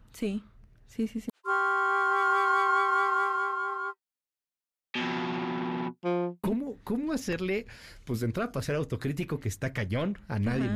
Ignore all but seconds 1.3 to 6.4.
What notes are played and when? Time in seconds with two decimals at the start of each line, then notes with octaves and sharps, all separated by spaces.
1.46 G4 C6 C#6 F6
4.96 F2 B2
6.04 F3